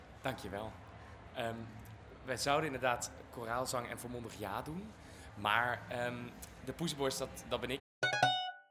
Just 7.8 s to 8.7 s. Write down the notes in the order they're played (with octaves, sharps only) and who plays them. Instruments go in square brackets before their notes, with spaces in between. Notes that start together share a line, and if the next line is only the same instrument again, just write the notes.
[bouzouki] F#5
G#5
F#5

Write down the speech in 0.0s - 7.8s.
Dankjewel. Ehm wij zouden inderdaad koraalzang en volmondig ja doen. Maar ehm, de Pussy Boys, dat, dat ben ik.